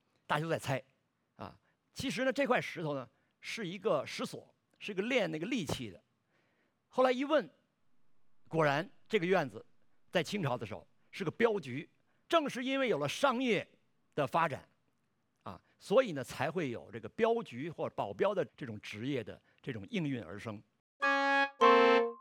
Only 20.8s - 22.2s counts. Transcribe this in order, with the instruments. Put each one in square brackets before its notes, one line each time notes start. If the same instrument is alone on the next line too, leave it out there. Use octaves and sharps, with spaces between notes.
[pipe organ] C#4 G#5 [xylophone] D6 G#6
[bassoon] A#3 [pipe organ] C4 A4 [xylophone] C6 C#6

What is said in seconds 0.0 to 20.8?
大家都在猜，啊，其实呢这块石头呢是一个石锁，是一个练那个力气的。后来一问，果然这个院子在清朝的时候是个镖局。正是因为有了商业的发展，啊，所以呢才会有这个镖局或保镖的这种职业的这种应运而生。